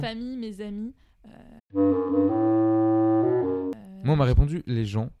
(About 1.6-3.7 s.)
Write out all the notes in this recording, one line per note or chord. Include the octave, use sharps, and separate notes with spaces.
G2
F#2
G2
A2
B2
F#2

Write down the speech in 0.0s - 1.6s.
famille, mes amis. Euh,